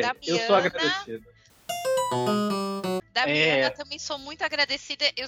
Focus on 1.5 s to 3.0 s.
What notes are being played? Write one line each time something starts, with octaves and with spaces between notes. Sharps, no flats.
F5
C5
B5
B2
G#3
G3
F#3